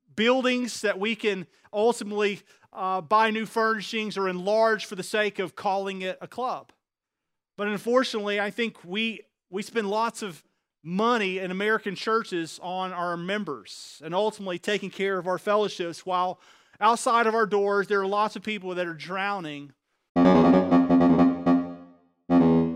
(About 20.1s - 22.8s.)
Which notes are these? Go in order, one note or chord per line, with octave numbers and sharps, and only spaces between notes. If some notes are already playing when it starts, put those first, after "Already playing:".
F2
F#2
E2
F2
F#2
F2
F2
F2
E2
F2
F2
F2
E2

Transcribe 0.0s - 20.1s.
buildings that we can ultimately uh, buy new furnishings or enlarge for the sake of calling it a club. But unfortunately, I think we, we spend lots of money in American churches on our members and ultimately taking care of our fellowships while outside of our doors there are lots of people that are drowning